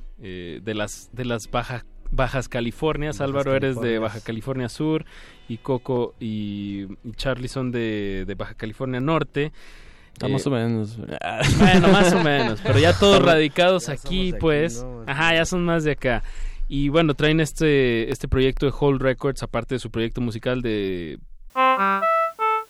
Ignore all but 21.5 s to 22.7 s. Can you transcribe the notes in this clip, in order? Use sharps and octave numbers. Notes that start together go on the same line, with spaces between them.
C4
G3
E5
A4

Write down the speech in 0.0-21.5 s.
eh, de las de las baja- Bajas Californias. Bajas Álvaro eres de. Baja California Sur y Coco y, y Charlie son de, de Baja California Norte. Ah, más o menos. Bueno, más o menos, pero ya todos radicados ya aquí, pues. ¿no? Ajá, ya son más de acá. Y bueno, traen este, este proyecto de Whole Records, aparte de su proyecto musical de...